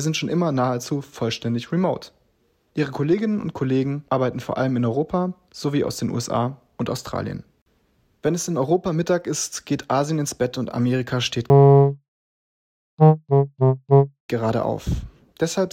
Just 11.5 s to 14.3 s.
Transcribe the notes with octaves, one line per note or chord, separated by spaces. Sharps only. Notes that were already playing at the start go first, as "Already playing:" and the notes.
Already playing: C#3
D#3
C#3
C3
C#3